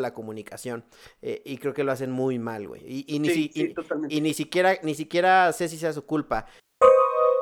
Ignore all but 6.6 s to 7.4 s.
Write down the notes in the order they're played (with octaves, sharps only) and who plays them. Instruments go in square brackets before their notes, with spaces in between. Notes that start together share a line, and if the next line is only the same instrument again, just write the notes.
[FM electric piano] B4 C5 D#5 C#6 D#6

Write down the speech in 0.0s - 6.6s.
la comunicación eh, y creo que lo hacen muy mal, güey. Y, ni, y, ni siquiera, ni siquiera sé si sea su culpa,